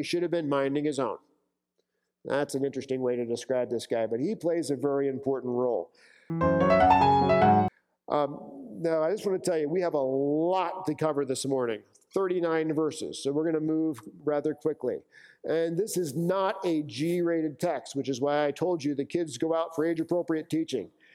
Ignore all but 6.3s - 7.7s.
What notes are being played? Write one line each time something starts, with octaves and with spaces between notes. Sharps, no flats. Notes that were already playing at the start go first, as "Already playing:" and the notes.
Already playing: E3
F#2 C5
F#3 C#5
E5
F#2 F#5
A5
C#3 G#5
F#3
E5
G#2 F#5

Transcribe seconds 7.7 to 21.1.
Um, now, I just want to tell you, we have a lot to cover this morning 39 verses, so we're going to move rather quickly. And this is not a G rated text, which is why I told you the kids go out for age appropriate teaching.